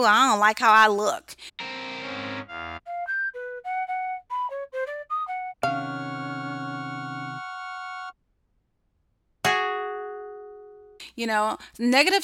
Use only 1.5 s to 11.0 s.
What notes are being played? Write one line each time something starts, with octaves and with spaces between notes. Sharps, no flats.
C4 A#4
G#2 C#4
E2 F5
F5
G6
B4
F#5
F#5
B5
C#5
C5
D5
D#6
F#5
C3 D#3 C#4 F5 F#5 C#6 F6
F#4 G#4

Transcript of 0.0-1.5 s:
I don't like how I look.